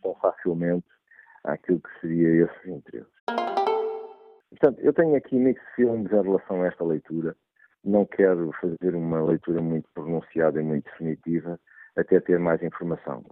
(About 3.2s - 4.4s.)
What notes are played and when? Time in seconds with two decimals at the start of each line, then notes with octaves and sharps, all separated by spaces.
3.28 A#3
3.38 F4
3.47 G3
3.57 G4
3.67 A4